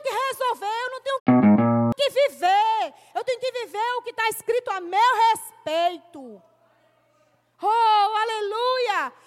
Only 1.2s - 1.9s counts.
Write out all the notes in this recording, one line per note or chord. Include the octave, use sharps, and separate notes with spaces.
B2
G#2
A#2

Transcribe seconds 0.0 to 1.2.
que resolver, eu não tenho